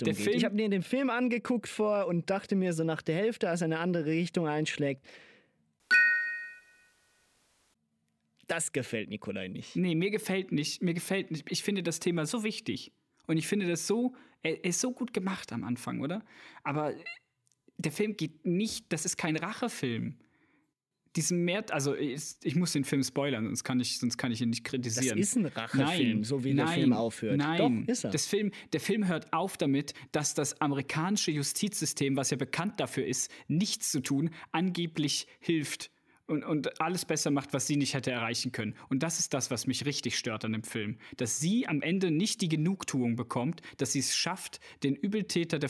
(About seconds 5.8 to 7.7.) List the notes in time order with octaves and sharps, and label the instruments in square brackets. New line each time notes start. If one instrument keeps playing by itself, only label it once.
[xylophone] F#6 A#6 D#7